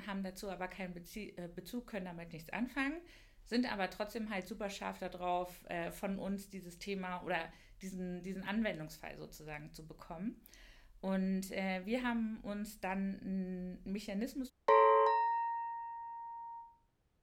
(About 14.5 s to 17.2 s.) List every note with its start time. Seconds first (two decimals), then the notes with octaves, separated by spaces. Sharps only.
14.68 A4 C#5 A#5 C6
15.06 A#5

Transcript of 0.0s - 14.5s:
haben dazu aber keinen Bezie äh, Bezug, können damit nichts anfangen, sind aber trotzdem halt super scharf darauf, äh, von uns dieses Thema oder diesen, diesen Anwendungsfall sozusagen zu bekommen. Und äh, wir haben uns dann einen Mechanismus